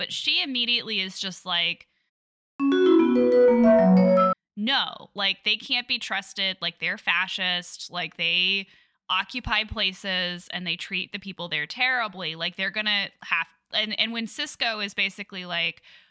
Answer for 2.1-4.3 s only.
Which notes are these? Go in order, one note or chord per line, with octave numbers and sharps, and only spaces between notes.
C#4
F#4
E4
B3
B4
B4
A#3
E5
F#3
C#5
E6